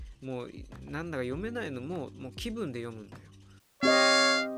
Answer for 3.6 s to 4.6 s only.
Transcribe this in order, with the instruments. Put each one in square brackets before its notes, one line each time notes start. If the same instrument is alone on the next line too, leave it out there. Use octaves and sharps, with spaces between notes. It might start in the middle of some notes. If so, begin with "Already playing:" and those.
[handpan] C4 G4 D#5 [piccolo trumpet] C#5 [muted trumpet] F5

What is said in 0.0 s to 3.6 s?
もうなんだか読めないのももう気分で読むんだよ。